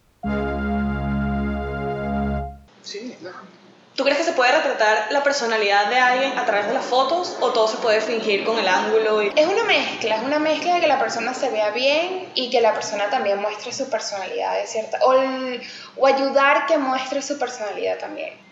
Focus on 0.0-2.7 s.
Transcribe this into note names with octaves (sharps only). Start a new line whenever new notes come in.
C#2 G#3 F5